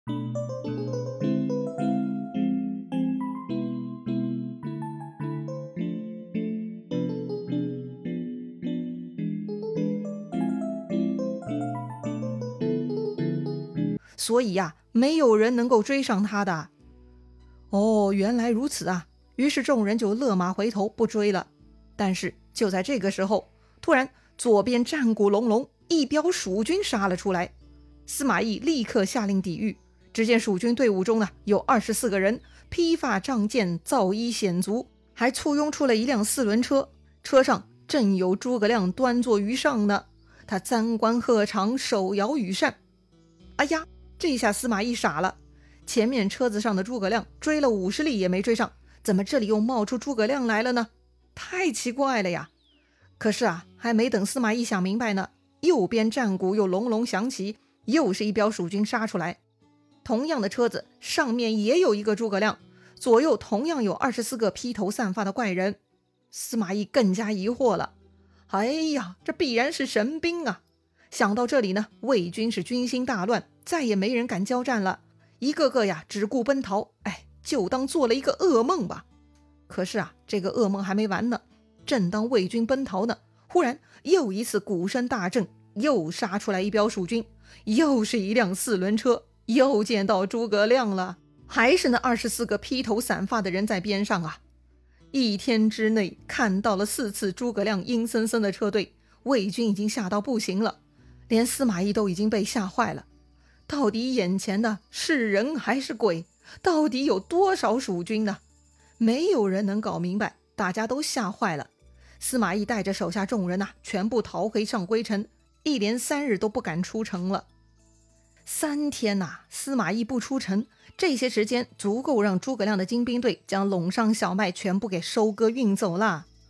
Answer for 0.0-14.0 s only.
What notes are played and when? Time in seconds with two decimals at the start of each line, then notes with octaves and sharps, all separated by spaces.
0.07 B2 A3 D4 B5
0.35 D5
0.49 C5
0.64 B2 A3 D4 A4
0.78 G#4
0.88 C5
0.93 B4
1.06 C5
1.20 D3 G#3 C4 E4 C5
1.50 B4
1.67 E5
1.78 D3 G#3 C4 E4 F5
2.34 F3 G#3 C4
2.92 F3 G#3 C4 G#5
3.21 B5
3.35 C6
3.49 C3 G#3 B3 E4
4.06 C3 G#3 B3 E4
4.63 D3 A3 E4 B5
4.82 A5
5.00 G#5
5.20 D3 A3 E4 B5
5.48 C5
5.76 F3 A3 D4
6.34 F3 A3 D4
6.91 C3 F3 B3 D4 B4
7.09 A4
7.29 G#4
7.48 C3 F3 B3 D4
8.05 F3 B3 D4
8.62 F3 B3 D4
9.18 E3 G#3 D4
9.49 G#4
9.62 A4
9.75 E3 G#3 D4 B4
10.05 D5
10.32 F3 G#3 C4 E4 F5
10.41 G#5
10.49 F5
10.61 E5
10.90 F3 G#3 C4 E4 D5
11.19 C5
11.42 F5
11.46 B2 A3 D4 E5
11.61 F5
11.75 B5
11.90 A5
12.03 B2 A3 D4 D5
12.22 C5
12.41 B4
12.61 D3 F3 B3 E4 A4
12.90 G#4
12.97 A4
13.05 G#4
13.18 D3 F3 B3 E4 A4
13.46 G#4
13.75 C3 E3 G#3 D4